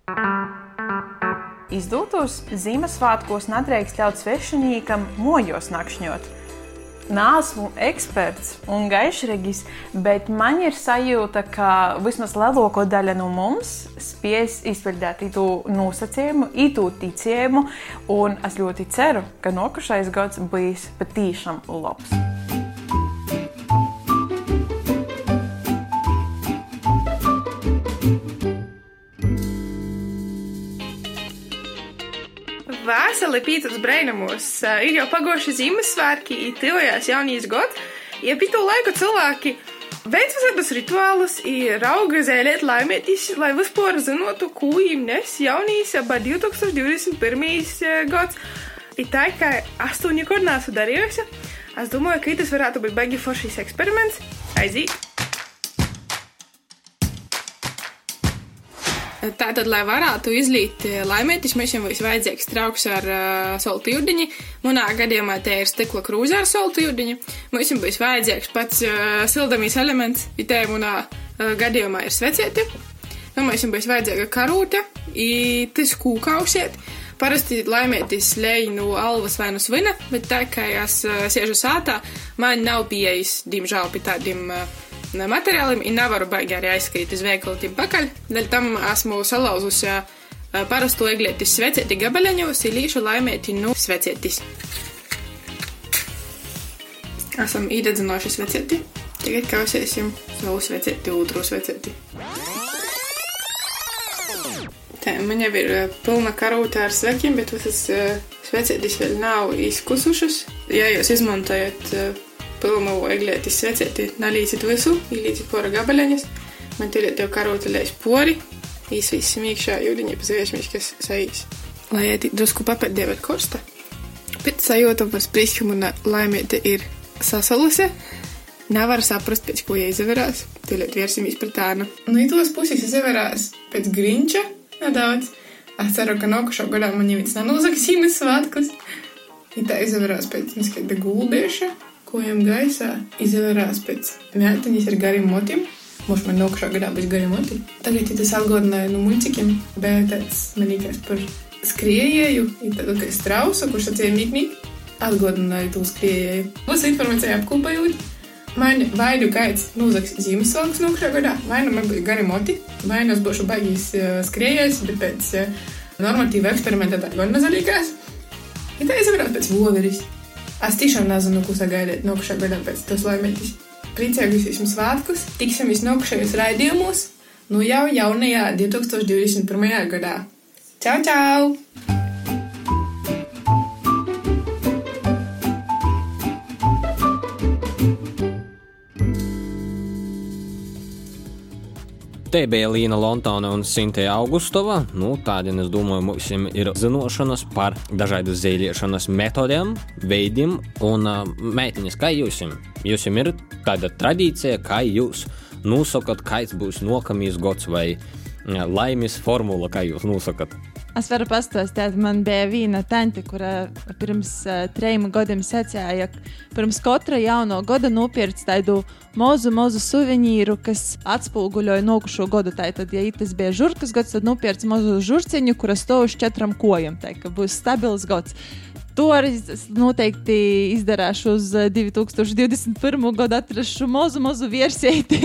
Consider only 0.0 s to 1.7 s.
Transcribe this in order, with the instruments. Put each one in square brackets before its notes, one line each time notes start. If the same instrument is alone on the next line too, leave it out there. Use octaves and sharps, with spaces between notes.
[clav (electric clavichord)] F#3
A3
G3
A3
G3
F#3 A3